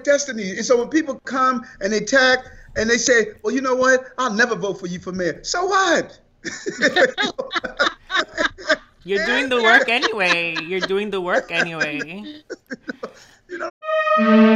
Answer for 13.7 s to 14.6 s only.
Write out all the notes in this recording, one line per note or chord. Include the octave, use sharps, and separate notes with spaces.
D#5
A3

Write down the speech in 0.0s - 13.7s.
destiny. And so when people come and they tag and they say, well, you know what? I'll never vote for you for mayor. So what? You're doing the work anyway. You're doing the work anyway. you You know,